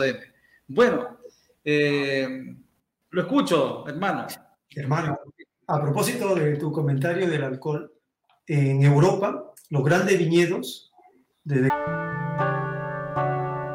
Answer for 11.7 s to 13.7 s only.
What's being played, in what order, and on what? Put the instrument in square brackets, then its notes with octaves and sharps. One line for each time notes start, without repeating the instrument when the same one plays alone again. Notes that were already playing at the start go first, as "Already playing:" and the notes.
Already playing: [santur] D4 A4 D5
[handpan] E3
C#3
[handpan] C#3 [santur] D4 G4 C#5
[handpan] C#3 [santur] D4 F#4 C#5 E5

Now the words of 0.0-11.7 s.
OM? Bueno, eh, lo escucho, hermano. Hermano, a propósito de tu comentario del alcohol, en Europa, los grandes viñedos, desde